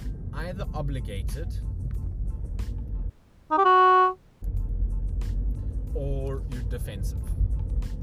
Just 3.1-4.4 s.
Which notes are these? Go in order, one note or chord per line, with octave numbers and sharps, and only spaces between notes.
D#4
G4
F#4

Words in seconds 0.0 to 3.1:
either obligated